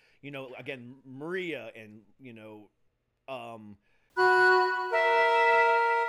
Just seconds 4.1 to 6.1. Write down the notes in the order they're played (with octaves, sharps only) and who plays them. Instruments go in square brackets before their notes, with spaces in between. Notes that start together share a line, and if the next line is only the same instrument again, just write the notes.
[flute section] F#4 B5 F#6
[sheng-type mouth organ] A#4 [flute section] E5